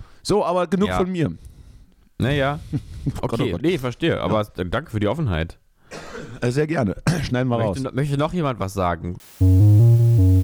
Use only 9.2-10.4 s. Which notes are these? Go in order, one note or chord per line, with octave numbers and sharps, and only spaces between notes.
F#2
G#2
A#2
A#2
F#2